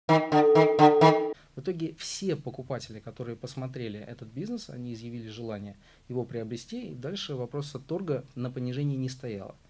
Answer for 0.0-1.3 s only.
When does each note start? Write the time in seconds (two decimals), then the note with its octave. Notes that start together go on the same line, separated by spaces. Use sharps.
0.09 D#3
0.32 D3
0.55 D#3
0.79 D3
1.01 D#3